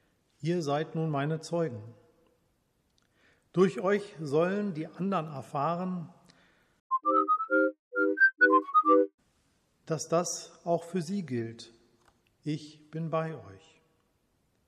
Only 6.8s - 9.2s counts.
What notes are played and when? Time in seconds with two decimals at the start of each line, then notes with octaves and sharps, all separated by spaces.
6.90 C6
7.04 D#4 G4 C5 D6
7.12 E6
7.15 D#6
7.27 D#6
7.38 E6
7.49 D#4 G4 C5 F6
7.94 D#4 G4 B4 F6
8.17 G6
8.39 D#4 G4 B4 F#6
8.51 C6
8.62 C#6
8.73 D#6
8.84 D#4 G4 B4 D6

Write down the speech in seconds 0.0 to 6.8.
Ihr seid nun meine Zeugen. Durch euch sollen die anderen erfahren,